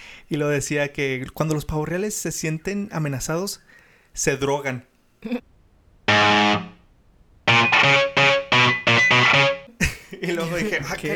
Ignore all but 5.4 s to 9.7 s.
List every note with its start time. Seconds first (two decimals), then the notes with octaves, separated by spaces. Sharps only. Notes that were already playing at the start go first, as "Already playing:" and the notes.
6.09 G#2
7.48 A#2
7.84 C#3
8.18 C#3
8.53 B2
8.88 A#2
9.11 B2
9.34 C#3